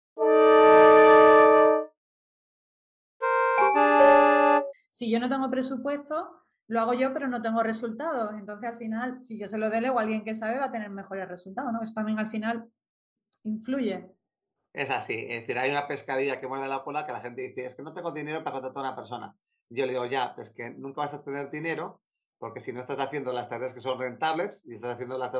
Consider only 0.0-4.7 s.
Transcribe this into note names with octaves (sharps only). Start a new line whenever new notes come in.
D#4 A4 D5
A#4 C5
G4 G#5
D4 G#4 A5
C#5 D#5